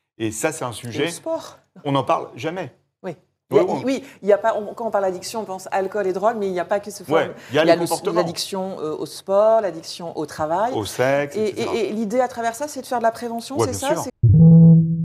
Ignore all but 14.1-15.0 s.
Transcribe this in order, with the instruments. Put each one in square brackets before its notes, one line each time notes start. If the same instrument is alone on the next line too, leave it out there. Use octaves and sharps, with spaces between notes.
[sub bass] A#2
G2
D#3
E3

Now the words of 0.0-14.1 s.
Et ça, c'est un sujet. au sport. On n'en parle jamais. Oui oui, il y a pas, quand on parle d'addiction, on pense alcool et drogue, mais il n'y a pas que ce forme. il y a, l'addiction euh, au sport, l'addiction au travail. Au sexe. Et, l'idée à travers ça, c'est de faire de la prévention, c'est ça?